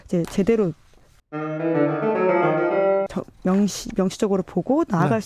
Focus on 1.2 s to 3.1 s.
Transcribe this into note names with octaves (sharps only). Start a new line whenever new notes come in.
D#3
E3
D3
D#3
A3
F#3
F3
D#3
F3
G3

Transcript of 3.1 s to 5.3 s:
명시, 명시적으로 보고 나아갈 네.